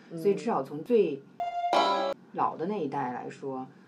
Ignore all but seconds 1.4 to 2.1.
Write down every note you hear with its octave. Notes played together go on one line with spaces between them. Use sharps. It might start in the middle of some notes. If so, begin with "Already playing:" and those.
Already playing: F5
G3 C#4 E4